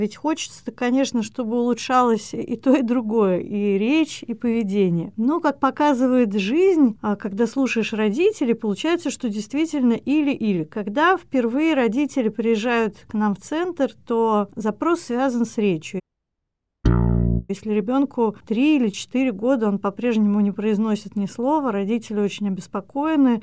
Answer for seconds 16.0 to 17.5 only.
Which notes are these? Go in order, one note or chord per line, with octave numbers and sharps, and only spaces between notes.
A#1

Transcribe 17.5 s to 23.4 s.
Если ребенку 3 или 4 года, он по-прежнему не произносит ни слова, родители очень обеспокоены